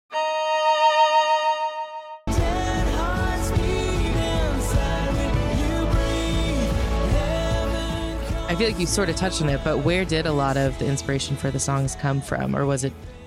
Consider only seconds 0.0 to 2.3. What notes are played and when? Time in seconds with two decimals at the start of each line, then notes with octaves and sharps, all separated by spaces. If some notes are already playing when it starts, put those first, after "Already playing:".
0.12 D#5 A#5